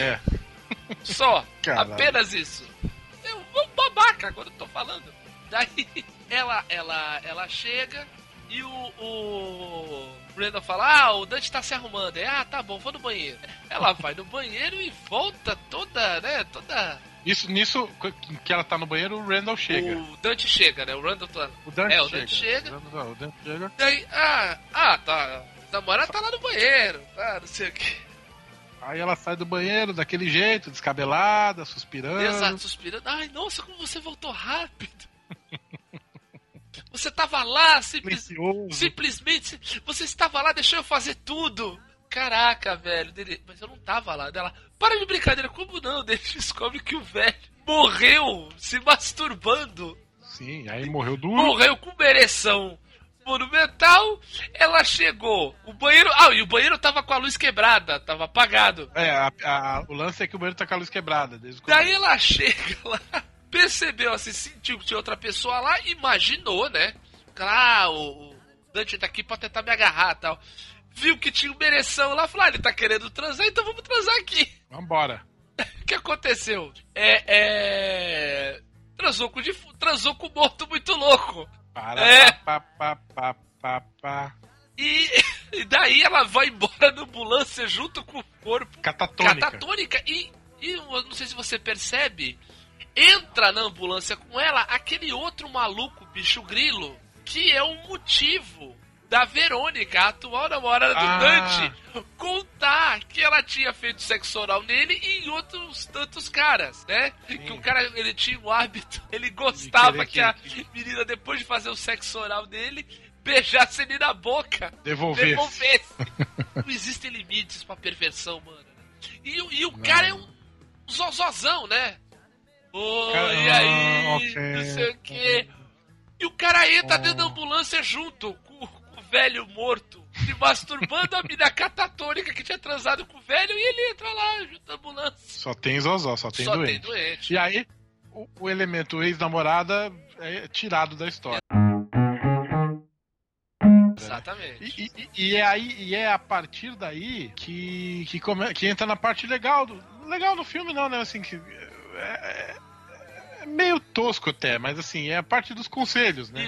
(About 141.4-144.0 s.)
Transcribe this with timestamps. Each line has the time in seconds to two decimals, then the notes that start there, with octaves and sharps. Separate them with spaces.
141.53 G#2
141.95 B2
142.24 C#3
142.51 D#3
143.63 G#3